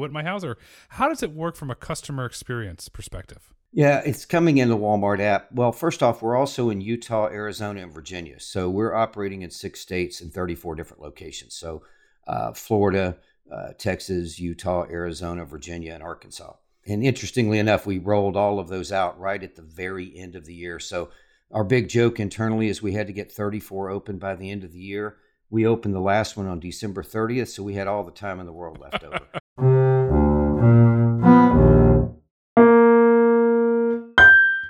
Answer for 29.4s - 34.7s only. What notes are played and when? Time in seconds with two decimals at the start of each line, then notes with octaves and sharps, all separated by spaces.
29.61 C3
30.11 D2
30.55 A#2
31.20 F3 B3
31.55 A#1 D#2
32.57 A#3
34.18 G6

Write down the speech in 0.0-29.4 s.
at my house, or how does it work from a customer experience perspective? Yeah, it's coming in the Walmart app. Well, first off, we're also in Utah, Arizona, and Virginia. So we're operating in six states and 34 different locations. So uh, Florida, uh, Texas, Utah, Arizona, Virginia, and Arkansas and interestingly enough, we rolled all of those out right at the very end of the year. So our big joke internally is we had to get 34 open by the end of the year. We opened the last one on December 30th, so we had all the time in the world left over.